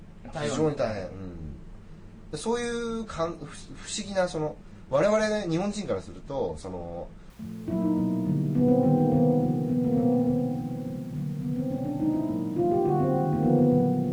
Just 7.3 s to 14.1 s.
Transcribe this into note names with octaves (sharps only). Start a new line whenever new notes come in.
A#2 F3 A3
A#2 F#3 A#3 E4
D#4
B2 F#3 A#3
D3 G3 A#3
A#2 G3 A#3 B3
C4
D#3 G3 A#3 B3
A#3
C3 D#3 G3 B3
C3 F3 A#3
A#2 F3 A#3 B3
A#3
C4
B2 G#3 B3
A#3
B3
C3 D#3 G3 A#3 C4
C#3 F3 A3
C#3 F3 G#3
D3 F#3 A#3
C3 D#3 G3 B3
C4
B2 G#3 C#4
D4
B2 G#3 D#4
E4
A#2 F#3 A#3
C#3 E3 G3 A#3 F4
G4
D3 G3 A#3 F#4
C4
D#3 G#3
A#3
D3 F3 A3 B3
B3
A#2 F#3 A#3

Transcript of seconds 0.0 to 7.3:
非常に大変、うん、そういうかん不思議なその我々、ね、日本人からするとその